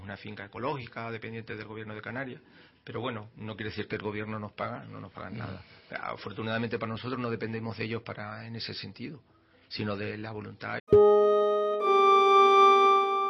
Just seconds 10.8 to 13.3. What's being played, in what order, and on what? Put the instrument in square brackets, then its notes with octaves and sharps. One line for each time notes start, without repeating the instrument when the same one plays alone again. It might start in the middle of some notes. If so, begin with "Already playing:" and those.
[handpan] G#4 [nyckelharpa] D#5
[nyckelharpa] G4 D6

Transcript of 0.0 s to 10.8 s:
una finca ecológica dependiente del gobierno de Canarias. Pero bueno, no quiere decir que el gobierno nos paga, no nos pagan nada. Afortunadamente para nosotros no dependemos de ellos para en ese sentido sino de la voluntad